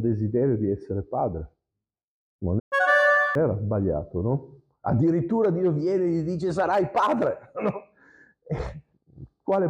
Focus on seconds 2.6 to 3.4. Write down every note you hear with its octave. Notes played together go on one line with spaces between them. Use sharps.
C#5
F#5
D5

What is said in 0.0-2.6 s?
desiderio di essere padre, non